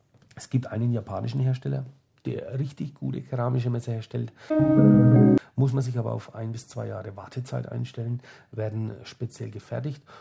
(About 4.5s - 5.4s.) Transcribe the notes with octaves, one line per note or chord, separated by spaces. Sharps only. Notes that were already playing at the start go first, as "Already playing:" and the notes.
Already playing: D#4
C#3
G#3 B3
B2
G#3 C#4 F#4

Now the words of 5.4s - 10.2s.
muss man sich aber auf ein bis zwei Jahre Wartezeit einstellen, werden speziell gefertigt